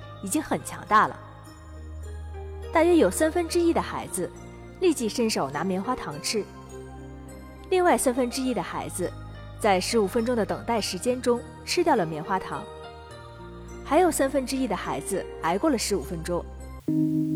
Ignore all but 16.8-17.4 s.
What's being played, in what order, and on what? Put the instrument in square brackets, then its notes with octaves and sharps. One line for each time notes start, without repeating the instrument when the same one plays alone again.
[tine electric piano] D#3 C4 D#4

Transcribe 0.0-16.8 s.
已经很强大了。大约有三分之一的孩子立即伸手拿棉花糖吃，另外三分之一的孩子在十五分钟的等待时间中吃掉了棉花糖，还有三分之一的孩子挨过了十五分钟，